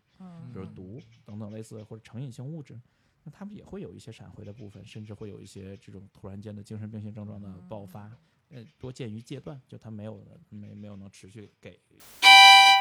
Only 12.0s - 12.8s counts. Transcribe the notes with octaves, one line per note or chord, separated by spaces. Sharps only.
G5 B5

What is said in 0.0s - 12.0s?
嗯，比如毒等等类似或者成瘾性物质，那他们也会有一些闪回的部分，甚至会有一些这种突然间的精神病性症状的爆发。呃，多见于戒断，就他没有没没有能持续给